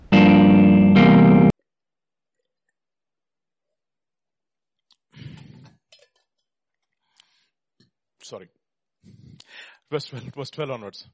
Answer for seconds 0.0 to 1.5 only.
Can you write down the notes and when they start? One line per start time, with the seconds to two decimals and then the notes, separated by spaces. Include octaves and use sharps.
0.12 G2 F3 A#3 D4
0.96 E2 C3 G3 A#3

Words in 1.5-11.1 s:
Sorry. Verse 12, verse 12 onwards.